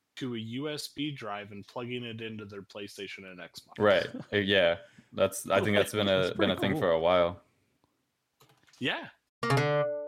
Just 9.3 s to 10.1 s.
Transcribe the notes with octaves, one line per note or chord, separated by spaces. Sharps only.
A#3
C#3
D3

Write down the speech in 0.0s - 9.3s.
to a USB drive and plugging it into their PlayStation and Xbox. Right. Yeah. That's I think that's been a That's been a pretty thing cool. for a while. Yeah,